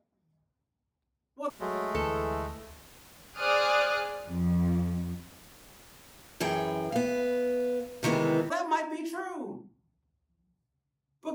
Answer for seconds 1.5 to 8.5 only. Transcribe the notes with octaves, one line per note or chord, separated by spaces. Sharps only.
F#3 G#3 A3
D2 E3 A4
G#4 C5 D5 D#6 F6 F#6
F2
F#2 E3 G#4 G5
B3 F5
C3 D#3 E3 G#3 B3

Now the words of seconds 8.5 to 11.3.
that might be true. But